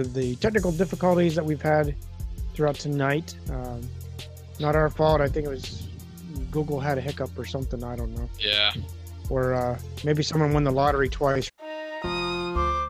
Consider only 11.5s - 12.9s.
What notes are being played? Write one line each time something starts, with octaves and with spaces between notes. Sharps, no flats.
D#4 A#5
F1 F3 D#6
D2 C5 D6